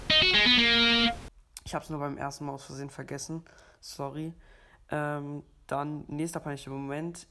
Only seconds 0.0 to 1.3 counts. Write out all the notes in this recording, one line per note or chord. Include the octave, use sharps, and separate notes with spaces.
D#4
F#4
G#3
B3
A#3